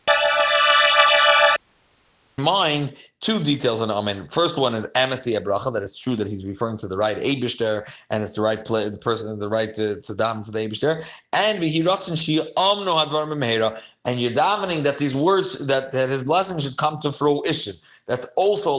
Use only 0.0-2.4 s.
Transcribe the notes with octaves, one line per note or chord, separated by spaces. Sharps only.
D5 E5 G#5 A5 D6 F#6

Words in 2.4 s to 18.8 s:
mind two details on Amen. First one is Amasi bracha that it's true that he's referring to the right Abishter and it's the right play, the person the right to, to daven to the Abishter. And v'hiratzin shi amno hadvarim and you're davening that these words that, that his blessing should come to fruition. That's also a